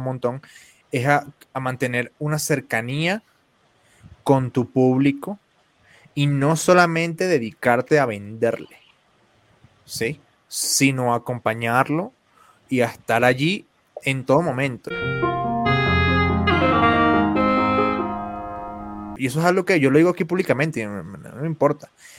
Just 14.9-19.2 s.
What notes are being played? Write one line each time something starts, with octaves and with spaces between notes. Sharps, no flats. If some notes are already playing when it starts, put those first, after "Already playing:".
Already playing: F3 A#4
C3
F4
A#3
C3 G#4
F2
C4
G#3
G#4
D#3 F4
C4
G#2 A#3
A#3
D#4
G#3
G#3 C4
G#2
G#4
F4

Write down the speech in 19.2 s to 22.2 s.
Y eso es algo que yo lo digo aquí públicamente, no, me importa.